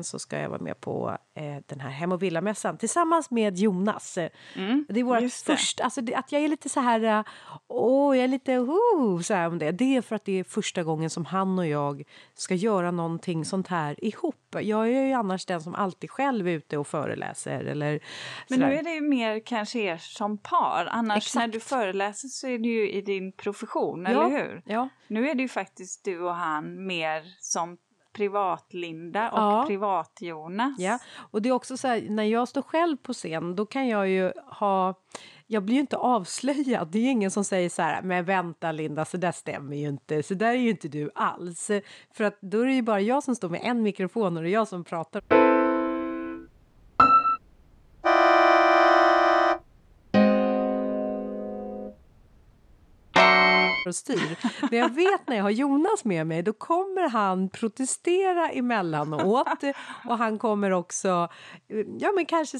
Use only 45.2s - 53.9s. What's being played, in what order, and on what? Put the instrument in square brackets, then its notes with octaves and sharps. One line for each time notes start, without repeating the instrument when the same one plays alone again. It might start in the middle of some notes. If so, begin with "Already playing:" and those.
[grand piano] C4 E4 A4 B4 C5
[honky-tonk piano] E6
[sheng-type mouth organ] E4 F4 D5 D#5 F#5 G5
[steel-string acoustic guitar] G#3 B3 C4 F#4 D#5
[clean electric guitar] F#3 D4 C5 [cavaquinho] A#4 E5 A#5 [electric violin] C6 C#7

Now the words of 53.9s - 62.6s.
och styr. Men jag vet när jag har Jonas med mig, då kommer han protestera emellanåt och han kommer också, ja men kanske